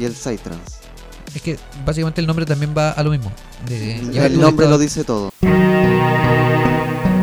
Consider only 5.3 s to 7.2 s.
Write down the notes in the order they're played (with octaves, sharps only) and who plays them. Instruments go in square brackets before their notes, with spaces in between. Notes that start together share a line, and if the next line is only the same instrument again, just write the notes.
[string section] D#3 [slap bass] F#3
[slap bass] B2
B2
B3
F#3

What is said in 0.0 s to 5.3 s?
y el psytrance. Es que básicamente el nombre también va a lo mismo. De, El llevarte El nombre estado- lo dice todo.